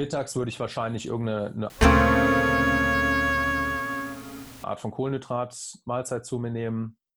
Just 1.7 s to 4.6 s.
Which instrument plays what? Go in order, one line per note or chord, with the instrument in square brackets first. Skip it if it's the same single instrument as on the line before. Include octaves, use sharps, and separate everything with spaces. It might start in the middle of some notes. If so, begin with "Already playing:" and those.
[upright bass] D2 [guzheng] A#2 A#3 C4 [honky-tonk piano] C#3 A3 [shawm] C#5